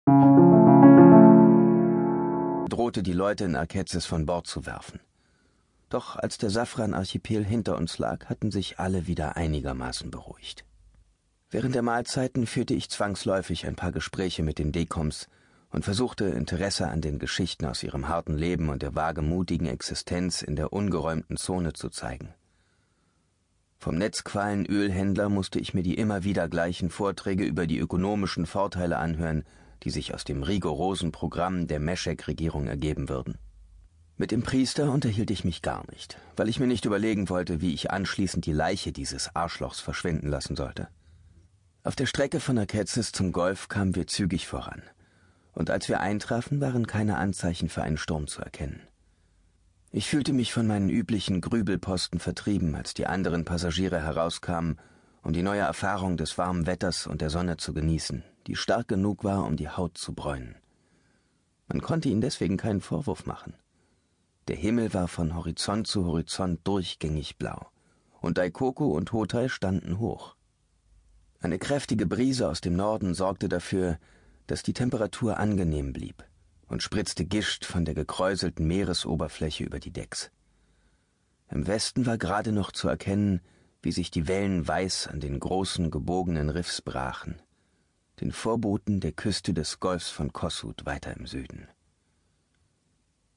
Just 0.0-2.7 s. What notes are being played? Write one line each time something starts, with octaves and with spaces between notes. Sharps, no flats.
C#3
C#4
F3
A3
C#3
C#4
F3
A3